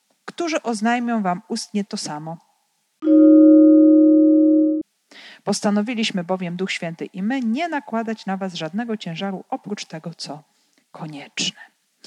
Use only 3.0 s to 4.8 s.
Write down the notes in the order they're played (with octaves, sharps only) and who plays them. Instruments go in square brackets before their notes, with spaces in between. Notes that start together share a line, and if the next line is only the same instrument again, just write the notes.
[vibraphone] D#4 F4 C#5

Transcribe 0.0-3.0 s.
którzy oznajmią wam ustnie to samo.